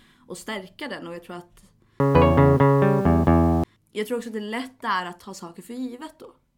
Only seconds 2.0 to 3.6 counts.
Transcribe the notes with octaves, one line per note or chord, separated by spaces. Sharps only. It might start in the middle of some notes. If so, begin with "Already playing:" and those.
Already playing: C#3
E2 B4
C#5
C#3
C#3
G3
E2
E2